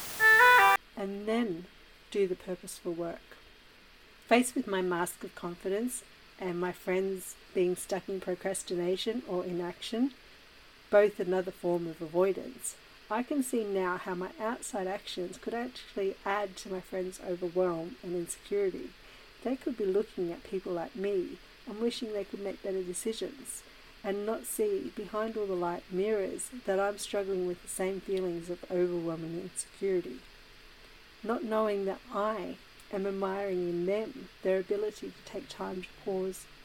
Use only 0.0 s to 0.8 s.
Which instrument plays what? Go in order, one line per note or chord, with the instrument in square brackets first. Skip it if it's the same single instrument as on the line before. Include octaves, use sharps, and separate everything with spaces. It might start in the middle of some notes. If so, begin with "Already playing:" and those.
[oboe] A4
B4
G4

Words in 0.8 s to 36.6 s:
and then do the purposeful work. Faced with my mask of confidence and my friends being stuck in procrastination or inaction, both another form of avoidance, I can see now how my outside actions could actually add to my friends' overwhelm and insecurity. They could be looking at people like me and wishing they could make better decisions, and not see behind all the light mirrors that I'm struggling with the same feelings of overwhelming insecurity. Not knowing that I am admiring in them their ability to take time to pause